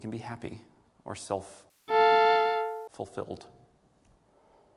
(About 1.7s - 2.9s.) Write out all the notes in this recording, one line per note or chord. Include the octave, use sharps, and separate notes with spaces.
A4 F5